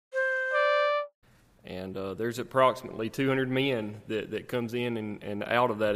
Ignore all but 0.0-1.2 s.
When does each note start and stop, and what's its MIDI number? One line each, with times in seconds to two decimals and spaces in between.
0.13 0.84 72
0.54 1.04 74